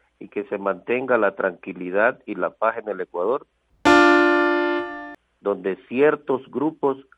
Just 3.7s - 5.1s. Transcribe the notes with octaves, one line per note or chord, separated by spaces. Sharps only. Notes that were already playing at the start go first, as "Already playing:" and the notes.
D4 F4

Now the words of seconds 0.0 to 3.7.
y que se mantenga la tranquilidad y la paz en el Ecuador,